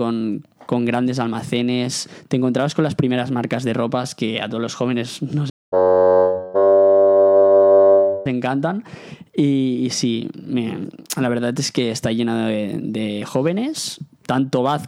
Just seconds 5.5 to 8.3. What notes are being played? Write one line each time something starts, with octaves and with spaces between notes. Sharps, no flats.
F#2
G2